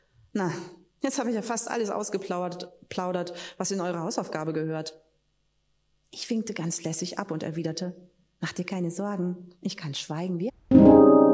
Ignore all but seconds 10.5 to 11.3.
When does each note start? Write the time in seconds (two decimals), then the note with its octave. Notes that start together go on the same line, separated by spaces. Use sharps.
10.71 C4
10.75 D#4
10.78 G3
10.82 C#4
10.85 G#4